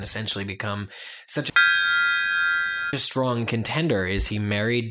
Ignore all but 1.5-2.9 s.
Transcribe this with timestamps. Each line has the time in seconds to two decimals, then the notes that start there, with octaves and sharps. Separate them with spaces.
1.56 F6 G6 G#6 B6 D#7